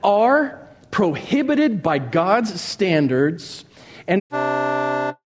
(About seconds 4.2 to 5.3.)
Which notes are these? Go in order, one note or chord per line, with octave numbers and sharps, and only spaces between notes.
C3 D4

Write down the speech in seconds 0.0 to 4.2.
are prohibited by God's standards, and